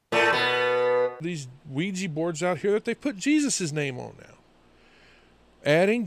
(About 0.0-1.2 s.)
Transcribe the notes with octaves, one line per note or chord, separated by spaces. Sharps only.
A2 A3
B2 B3